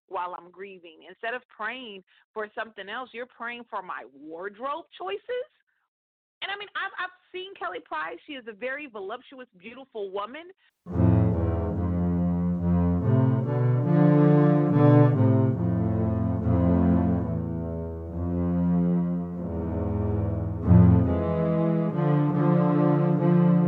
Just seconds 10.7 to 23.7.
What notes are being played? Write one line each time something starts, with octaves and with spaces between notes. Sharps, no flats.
F2 A2
E2 G#2
F2
F2
A2 C3
B2 D3
D3 F3
B2 D3
A2 C3
F2 A2
F2 A2
E2
F2
E2 G#2
F2 A2
E3 G#3
D3 F3
D3 F3
D3 F3